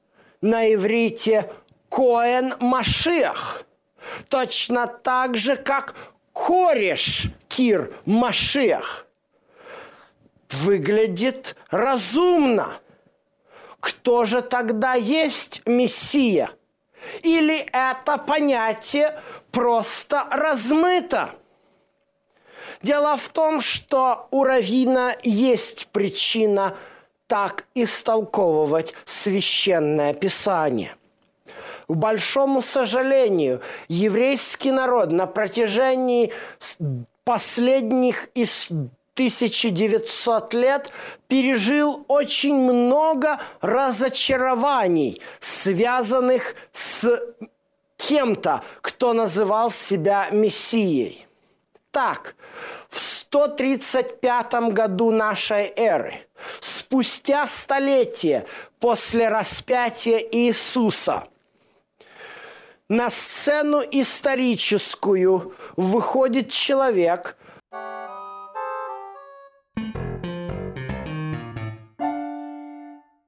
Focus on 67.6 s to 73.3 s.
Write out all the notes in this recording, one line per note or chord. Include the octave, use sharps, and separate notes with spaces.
A3 G4 C#5 F#5
G3 D#6
G#4 A4 C5 A5
G4
C#5
A3
E1
F3
F#1
C3
C2
D#3
A#2
A2
D4 F5 F#5 A5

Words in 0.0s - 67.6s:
На иврите Коэн Машиах. Точно так же, как кореш Кир Машиах. Выглядит разумно– кто же тогда есть Мессия? Или это понятие просто размыто? Дело в том, что у Равина есть причина так истолковывать священное писание. К большому сожалению, еврейский народ на протяжении последних 1900 лет пережил очень много разочарований, связанных с кем-то, кто называл себя Мессией. Так, в 135 году нашей эры, спустя столетие после распятия Иисуса, на сцену историческую выходит человек–